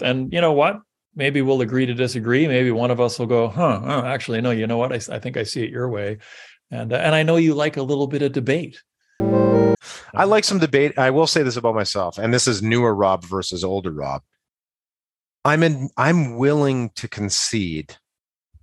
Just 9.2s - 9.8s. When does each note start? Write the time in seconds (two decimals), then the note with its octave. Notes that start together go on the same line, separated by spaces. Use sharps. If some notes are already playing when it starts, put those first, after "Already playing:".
Already playing: A2 G3
9.32 C5
9.52 A#4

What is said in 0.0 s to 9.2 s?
And you know what? Maybe we'll agree to disagree. Maybe one of us will go, huh? Oh, actually, no. You know what? I, I think I see it your way. And uh, and I know you like a little bit of debate.